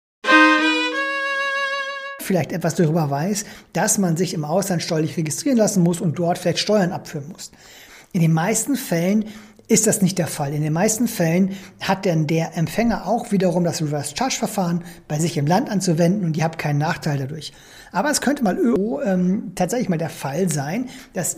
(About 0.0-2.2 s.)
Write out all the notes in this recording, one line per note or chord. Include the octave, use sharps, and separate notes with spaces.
D#4 C5
B4
C#5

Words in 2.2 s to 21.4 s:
vielleicht etwas darüber weiß, dass man sich im Ausland steuerlich registrieren lassen muss und dort vielleicht Steuern abführen muss. In den meisten Fällen ist das nicht der Fall. In den meisten Fällen hat denn der Empfänger auch wiederum das Reverse Charge Verfahren bei sich im Land anzuwenden und ihr habt keinen Nachteil dadurch. Aber es könnte mal ähm, tatsächlich mal der Fall sein, dass